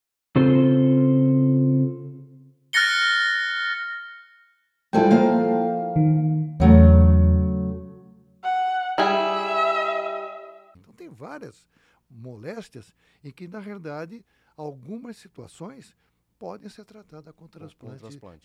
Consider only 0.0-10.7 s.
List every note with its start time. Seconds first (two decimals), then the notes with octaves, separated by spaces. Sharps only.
0.36 C#3 C4 F4 A4 C5
2.73 F6 F#6 A6 A#6 C#7 G7
4.93 F3 G3 G#3 E4 A4 G5
5.11 F3 A#3 F5
5.96 D#3
6.60 E2 C#3 F#3 A3
8.44 F#5
8.98 G3 E4 G#4 E5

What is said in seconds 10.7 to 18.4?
Uhum. Então tem várias moléstias em que na realidade algumas situações podem ser tratadas com transplante, com transplante.